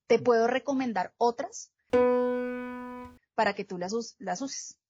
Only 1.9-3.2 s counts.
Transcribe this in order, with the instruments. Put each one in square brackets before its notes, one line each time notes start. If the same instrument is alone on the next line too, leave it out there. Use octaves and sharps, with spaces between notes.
[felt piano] B3